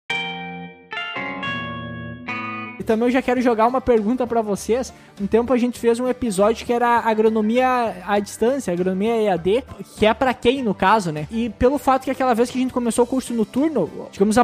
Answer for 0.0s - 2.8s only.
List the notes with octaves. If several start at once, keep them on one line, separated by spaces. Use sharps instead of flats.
F2 A#4 G5
A4 F5
C2 F#2 F#3 C#4 C5
E2 A#2 C#5
A2 B3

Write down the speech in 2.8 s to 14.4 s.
e também eu já quero jogar uma pergunta para vocês. Um tempo a gente fez um episódio que era agronomia à distância, agronomia EAD, que é para quem no caso, né? E pelo fato que aquela vez que a gente começou o curso noturno, digamos, a